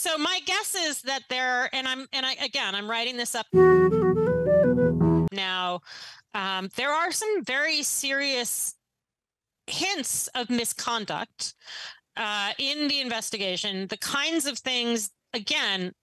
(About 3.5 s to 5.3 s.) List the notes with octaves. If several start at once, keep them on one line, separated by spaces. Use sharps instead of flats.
E2 F#4
F#3
B2 A4
F#4
E2
A4
E2 B4
F#3 D5
B2 B4
B4
E2
E2 E4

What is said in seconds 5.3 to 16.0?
now. Um, there are some very serious hints of misconduct uh, in the investigation. The kinds of things, again,